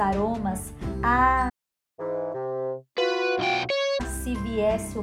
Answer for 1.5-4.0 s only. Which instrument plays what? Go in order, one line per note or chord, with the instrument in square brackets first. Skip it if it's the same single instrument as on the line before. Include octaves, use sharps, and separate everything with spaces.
[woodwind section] G#2 E3
C3
[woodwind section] F4 F#4 [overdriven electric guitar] B4
[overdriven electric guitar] B1 G5
C#5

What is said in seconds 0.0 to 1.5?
aromas. Ah,